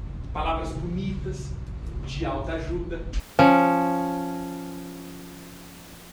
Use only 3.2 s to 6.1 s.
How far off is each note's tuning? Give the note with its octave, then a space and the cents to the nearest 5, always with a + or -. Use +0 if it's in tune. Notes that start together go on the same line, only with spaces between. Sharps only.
F3 +0 C#4 +0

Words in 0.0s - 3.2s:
Palavras bonitas, de alta ajuda.